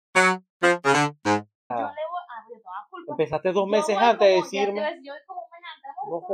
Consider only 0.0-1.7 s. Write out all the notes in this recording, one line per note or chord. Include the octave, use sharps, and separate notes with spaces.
F#3
F3
C#3
D3
G#2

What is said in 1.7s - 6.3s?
Yo le voy, ah, yo la culpa. Empezaste dos meses antes de decirme, ves, yo voy como un mes antes, No esto